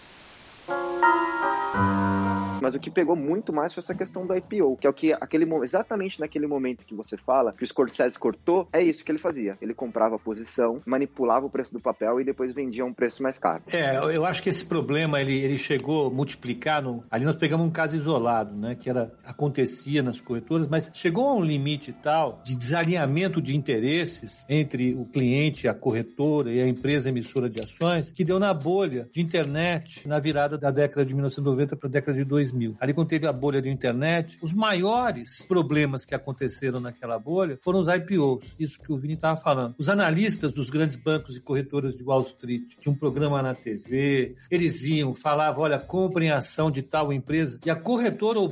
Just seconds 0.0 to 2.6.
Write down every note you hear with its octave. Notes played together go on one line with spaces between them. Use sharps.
F3 C#4
E4 D#5 A#5 F6
C#4 G4 D#5
G2 B4
A#4 F5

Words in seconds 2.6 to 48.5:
Mas o que pegou muito mais foi essa questão do IPO, que é o que aquele exatamente naquele momento que você fala, que o Scorsese cortou, é isso que ele fazia. Ele comprava a posição, manipulava o preço do papel e depois vendia a um preço mais caro. É, eu- eu acho que esse problema ele, ele chegou a multiplicar. No, ali nós pegamos um caso isolado, né? Que era acontecia nas corretoras, mas chegou a um limite tal de desalinhamento de interesses entre o cliente, a corretora e a empresa emissora de ações, que deu na bolha de internet na virada da década de 1990 para a década de 2000. Ali quando teve a bolha de internet, os maiores problemas que aconteceram naquela bolha foram os IPOs. Isso que o Vini estava falando. Os analistas dos grandes bancos e corretoras de Wall Street tinham um programa na TV, eles iam, falavam, olha, comprem a ação de tal empresa, e a corretora ou o